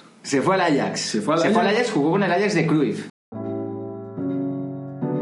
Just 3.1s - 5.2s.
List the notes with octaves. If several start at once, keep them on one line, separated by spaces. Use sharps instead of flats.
A2 G3 C#4 E4
C#3 F#3 C#4
D3 F#3 B3 D4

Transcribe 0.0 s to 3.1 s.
Se fue al Ajax. Se fue al Ajax. jugó con el Ajax de Cruyff.